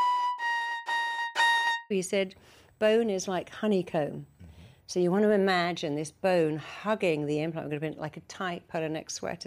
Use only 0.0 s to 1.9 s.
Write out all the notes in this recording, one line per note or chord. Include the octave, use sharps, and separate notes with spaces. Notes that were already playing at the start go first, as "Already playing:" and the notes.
Already playing: B5
A#5
A#5
A#5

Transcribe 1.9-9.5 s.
He said, Bone is like honeycomb. So you want to imagine this bone hugging the implant. Like a tight polo neck sweater.